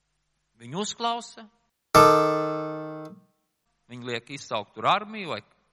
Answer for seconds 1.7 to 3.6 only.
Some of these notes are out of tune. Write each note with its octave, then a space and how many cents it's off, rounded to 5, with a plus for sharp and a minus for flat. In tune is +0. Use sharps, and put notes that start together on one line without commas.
D#3 +0 A4 +0 D6 +15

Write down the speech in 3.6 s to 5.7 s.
viņi liek izsaukt tur armiju vai